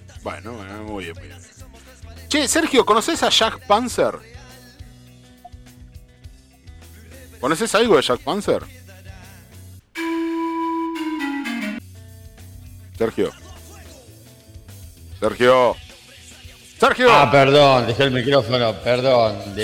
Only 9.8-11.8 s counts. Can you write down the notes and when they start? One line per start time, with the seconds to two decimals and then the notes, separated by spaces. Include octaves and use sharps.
9.96 E4
10.95 D#4
11.19 C#4
11.44 A#3
11.61 G#3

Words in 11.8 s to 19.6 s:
Sergio. Sergio. Sergio. Ah, perdón, dejé el micrófono, perdón.